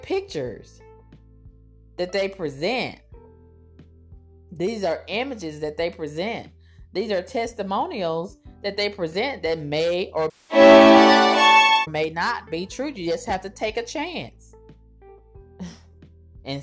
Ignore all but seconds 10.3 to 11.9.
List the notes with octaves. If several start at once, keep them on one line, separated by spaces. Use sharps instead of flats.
A3 C#4 E4 G4 C#5 E5
D5 F#5
A5 C#6